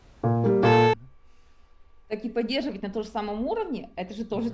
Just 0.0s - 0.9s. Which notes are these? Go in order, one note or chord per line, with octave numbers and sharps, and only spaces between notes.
A#2
G3 A#3
A#2 A4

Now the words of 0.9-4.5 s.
Да? Так и поддерживать на том же самом уровне, это же тоже mm-hmm.